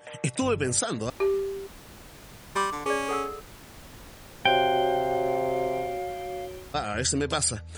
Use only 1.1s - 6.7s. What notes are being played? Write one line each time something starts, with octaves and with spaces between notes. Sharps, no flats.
G4
G3 C6 D6
D3
C#4 G#4 D5
A4 F#5 E6
C3 F#4 C#5 F5 G5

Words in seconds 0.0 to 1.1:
Estuve pensando,